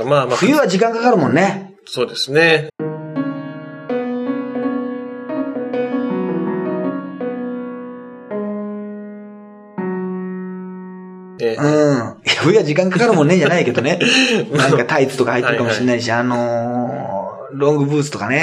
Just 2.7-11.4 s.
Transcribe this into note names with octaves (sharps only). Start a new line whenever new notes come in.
D#3
C#4
B3
C#4
B3
C#4
D#4
C#4
B3
B3
C#4
F#3
E3
F#3
D#4
C#4
B3
G#3
F#3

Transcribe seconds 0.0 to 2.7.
まあまあ。冬は時間かかるもんね。そうですね。